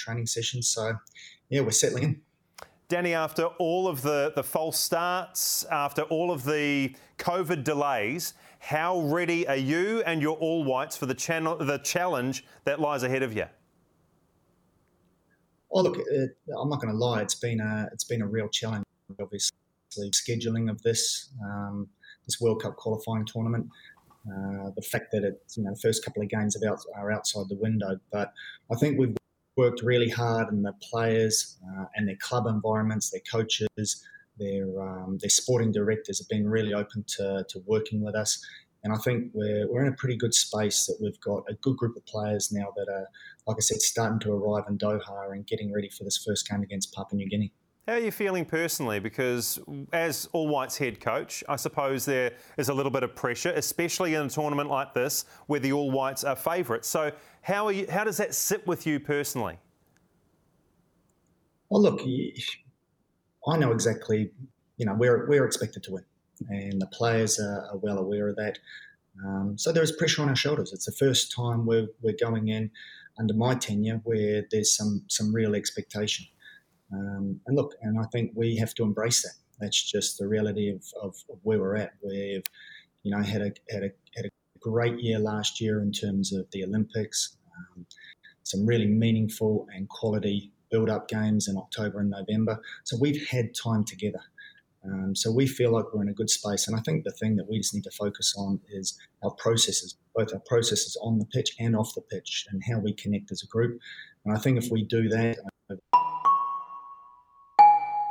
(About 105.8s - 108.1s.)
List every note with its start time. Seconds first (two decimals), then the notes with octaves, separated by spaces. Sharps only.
105.93 B5
106.25 C#6
107.59 G#5